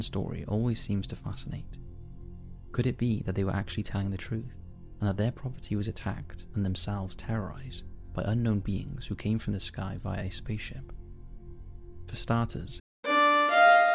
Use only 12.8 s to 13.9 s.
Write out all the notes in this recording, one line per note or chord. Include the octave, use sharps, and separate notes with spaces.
D4 D5
D#5 F5